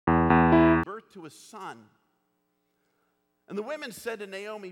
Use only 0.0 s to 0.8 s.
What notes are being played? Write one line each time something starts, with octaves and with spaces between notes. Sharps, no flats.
E2
E2
E4